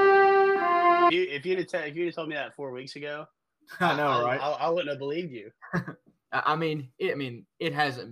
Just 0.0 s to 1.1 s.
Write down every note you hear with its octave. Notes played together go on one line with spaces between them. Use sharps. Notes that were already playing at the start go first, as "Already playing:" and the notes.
Already playing: G4
F4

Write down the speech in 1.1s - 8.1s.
you if you'd have t- if you'd told me that four weeks ago, I know, I, right? I, I, wouldn't have believed you. I mean, it, I mean, it hasn't